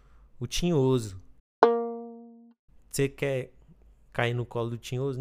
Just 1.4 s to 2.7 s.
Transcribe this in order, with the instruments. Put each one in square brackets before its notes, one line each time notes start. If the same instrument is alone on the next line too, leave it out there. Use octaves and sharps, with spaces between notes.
[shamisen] A#3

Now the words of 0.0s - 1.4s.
o tinhoso.